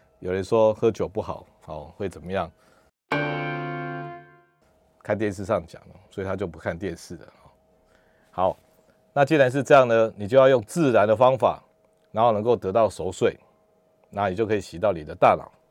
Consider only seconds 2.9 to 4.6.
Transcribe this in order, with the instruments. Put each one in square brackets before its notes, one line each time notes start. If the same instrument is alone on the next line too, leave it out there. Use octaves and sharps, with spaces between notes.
[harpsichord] D2 [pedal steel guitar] C4 C#5 G5 [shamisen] D4 [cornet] F4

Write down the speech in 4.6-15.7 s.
看电视上讲，所以他就不看电视了。好，那既然是这样呢，你就要用自然的方法，然后能够得到熟睡，那你就可以洗到你的大脑，